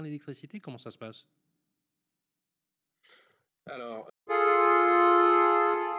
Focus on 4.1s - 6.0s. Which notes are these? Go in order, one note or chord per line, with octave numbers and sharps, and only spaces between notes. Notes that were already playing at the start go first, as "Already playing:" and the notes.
F4 G#4 A4